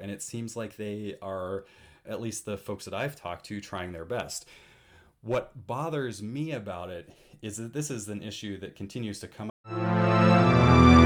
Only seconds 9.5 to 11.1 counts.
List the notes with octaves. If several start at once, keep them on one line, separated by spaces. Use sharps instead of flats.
A2 F3 E6
E6
E2 B2 D6